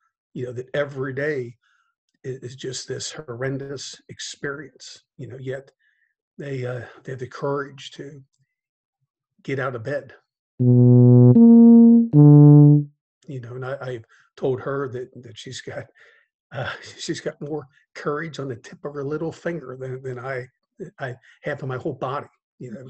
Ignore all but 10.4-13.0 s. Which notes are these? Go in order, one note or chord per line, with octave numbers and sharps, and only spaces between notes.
B2
A#3
D3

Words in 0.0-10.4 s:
you know that every day is just this horrendous experience. You know, yet they uh, they have the courage to get out of bed.